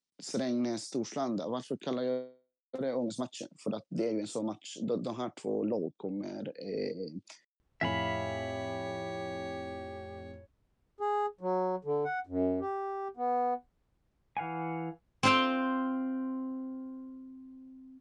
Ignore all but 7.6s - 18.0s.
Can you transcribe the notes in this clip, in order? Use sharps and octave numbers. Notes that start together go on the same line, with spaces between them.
F2 A2 G4 C#5 E5 F5 G#5 B5
G#4
F#3
D3
F#5
F#2
G4
B3
E3 F5 F#5 G#5
C4 F4 C5 F5 G5